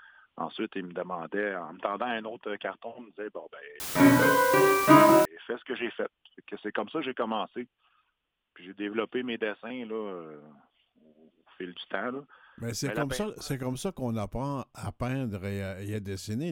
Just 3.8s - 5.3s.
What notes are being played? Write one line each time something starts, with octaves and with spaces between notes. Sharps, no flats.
F2 B2 C#4
B4 C5
G4 C#5
G#3 D#4 E4
F#3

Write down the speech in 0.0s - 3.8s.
ensuite, il me demandait, en me tendant un autre carton, il me disait, bon, ben,